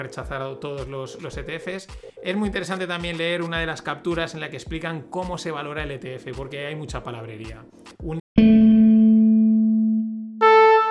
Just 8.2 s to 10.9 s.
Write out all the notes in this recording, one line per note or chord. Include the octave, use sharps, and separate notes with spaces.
A3
A4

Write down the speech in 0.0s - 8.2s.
rechazado todos los, los, ETFs. Es muy interesante también leer una de las capturas en la que explican cómo se valora el ETF, porque hay mucha palabrería. Un